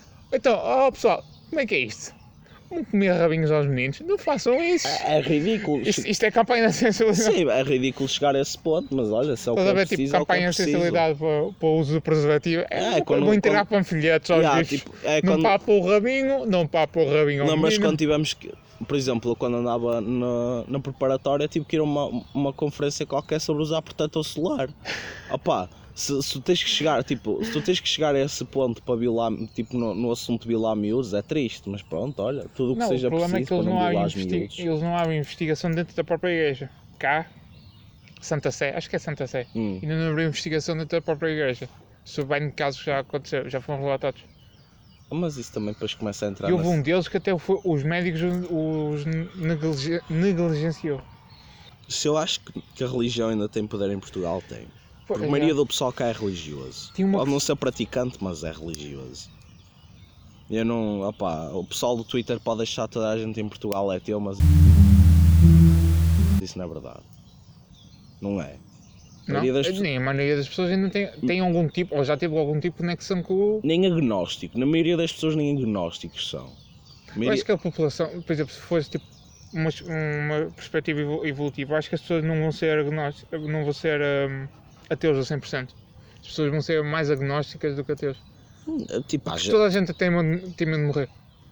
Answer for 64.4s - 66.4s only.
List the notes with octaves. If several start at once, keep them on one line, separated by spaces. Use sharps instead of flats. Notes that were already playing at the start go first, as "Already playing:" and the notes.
Already playing: E2 D3
G2 G3
E3
G3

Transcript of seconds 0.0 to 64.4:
Então, ó pessoal, como é que é isto? Vão comer rabinhos aos meninos? Não façam isso. é, é ridículo. Isto, isto é campanha de sensibilidade. Sim, é ridículo chegar a esse ponto, mas olha, se é o que Estás é a ver, tipo, é é campanha de sensibilidade para, para o uso do preservativo. É, É, vou- quando- vou entregar quando- panfilhetos aos Yeah, bichos. tipo, é não quando- papa o rabinho, não papa o rabinho ao Não, mas menino. quando tivemos que. Por exemplo, quando andava na, na preparatória tive que ir a uma, uma conferência qualquer sobre usar protetor solar. Opá, se, se tu tens que chegar, tipo, se tu tens que chegar a esse ponto para violar, tipo, no, no assunto violar miúdos, é triste, mas pronto, olha, tudo o que seja o problema é que preciso eles para não, miúdos. eles não abrem investigação dentro da própria igreja. Cá, Santa Sé, acho que é Santa Sé. Hum. Ainda não abriu investigação dentro da própria igreja. Sobre bem de casos que já aconteceram, já foram relatados. Mas isso também depois começa a entrar E houve nessa- um deles que até foi- os médicos os negligen- negligenciou. Se eu acho que, que a religião ainda tem poder em Portugal, tem. Porque a É, maioria do pessoal cá é religioso. Uma Pode não ser praticante, mas é religioso. Eu não. Opá, o pessoal do Twitter pode deixar toda a gente em Portugal é teu, mas